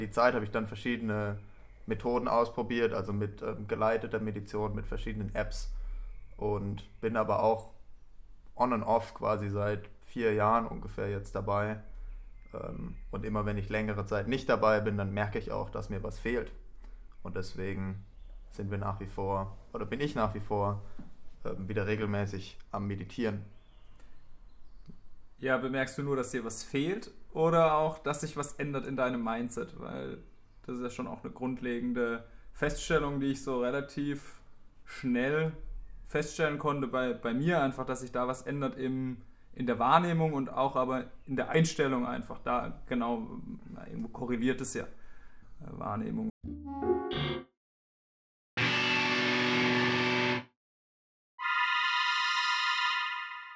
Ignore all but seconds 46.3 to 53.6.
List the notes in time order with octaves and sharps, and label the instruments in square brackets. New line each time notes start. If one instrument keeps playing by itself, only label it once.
[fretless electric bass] D#2 A#3 D4
[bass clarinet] C#4
[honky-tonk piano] F4 F#4 G#4
[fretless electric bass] D1 D3 [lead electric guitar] A#3 C4
[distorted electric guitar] B2 D4
[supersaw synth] B5 C6 D#6 F6 A6 A#6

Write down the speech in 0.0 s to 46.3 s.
die Zeit habe ich dann verschiedene Methoden ausprobiert, also mit ähm, geleiteter Meditation, mit verschiedenen Apps und bin aber auch on and off quasi seit vier Jahren ungefähr jetzt dabei. Ähm, und immer wenn ich längere Zeit nicht dabei bin, dann merke ich auch, dass mir was fehlt. Und deswegen sind wir nach wie vor, oder bin ich nach wie vor ähm, wieder regelmäßig am Meditieren. Ja, bemerkst du nur, dass dir was fehlt oder auch, dass sich was ändert in deinem Mindset? Weil das ist ja schon auch eine grundlegende Feststellung, die ich so relativ schnell feststellen konnte bei, bei mir einfach, dass sich da was ändert im, in der Wahrnehmung und auch aber in der Einstellung einfach. Da genau, irgendwo korreliert es ja. Äh, Wahrnehmung